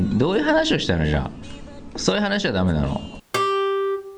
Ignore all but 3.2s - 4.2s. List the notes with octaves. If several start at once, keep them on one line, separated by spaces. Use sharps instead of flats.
G4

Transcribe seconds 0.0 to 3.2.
どういう話をしたのじゃあ？そういう話はダメなの？